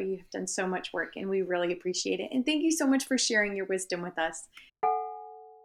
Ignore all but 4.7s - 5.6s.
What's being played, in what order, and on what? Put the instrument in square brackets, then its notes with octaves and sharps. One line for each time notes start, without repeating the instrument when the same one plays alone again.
[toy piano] A4 F#5 G#5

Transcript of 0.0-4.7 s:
You have done so much work, and we really appreciate it. And thank you so much for sharing your wisdom with us.